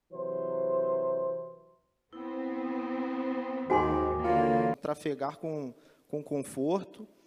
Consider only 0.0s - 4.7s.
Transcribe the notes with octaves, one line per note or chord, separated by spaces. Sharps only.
C3 E3 F#3 C5
B3 C4 E4
D#2 G#2 D#3 F#4 G5 G#5 C6 D6
D3 E3 A#3 D4 F4 A4 C#5